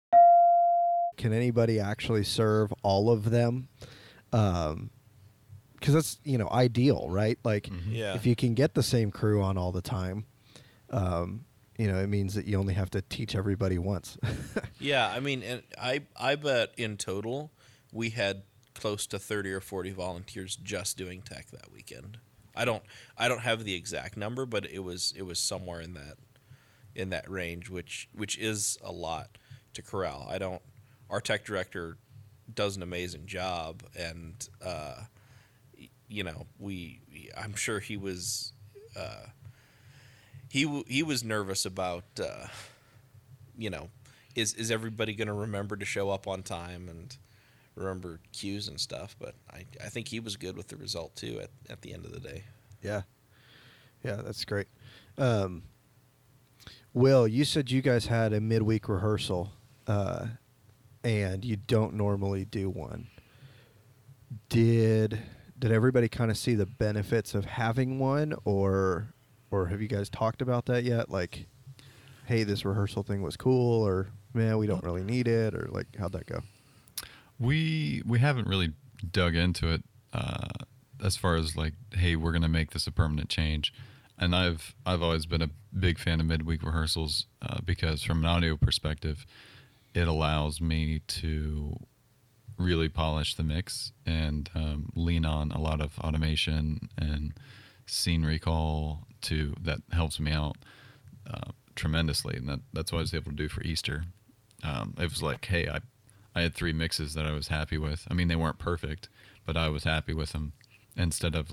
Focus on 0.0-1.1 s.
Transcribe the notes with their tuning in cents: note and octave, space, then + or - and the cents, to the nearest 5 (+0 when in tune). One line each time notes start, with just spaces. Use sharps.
F5 -15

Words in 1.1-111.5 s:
can anybody actually serve all of them? Um, because that's you know ideal, right? Like, mm-hmm. yeah. if you can get the same crew on all the time, um, you know, it means that you only have to teach everybody once. yeah, I mean, and I I bet in total we had close to 30 or 40 volunteers just doing tech that weekend. I don't I don't have the exact number, but it was it was somewhere in that in that range, which which is a lot to corral. I don't our tech director does an amazing job and uh, you know, we I'm sure he was uh, he he was nervous about uh, you know is is everybody going to remember to show up on time and remember cues and stuff? But I, I think he was good with the result too at, at the end of the day. Yeah. Yeah that's great. Um, will you said you guys had a midweek rehearsal uh, and you don't normally do one. Did did everybody kind of see the benefits of having one or or have you guys talked about that yet? Like, hey, this rehearsal thing was cool, or man, we don't really need it, or like, how'd that go? We we haven't really dug into it uh, as far as like, hey, we're gonna make this a permanent change. And I've I've always been a big fan of midweek rehearsals uh, because from an audio perspective, it allows me to really polish the mix and um, lean on a lot of automation and scene recall that helps me out uh, tremendously, and that that's what I was able to do for Easter. Um, it was like, hey, I I had three mixes that I was happy with. I mean, they weren't perfect, but I was happy with them. Instead of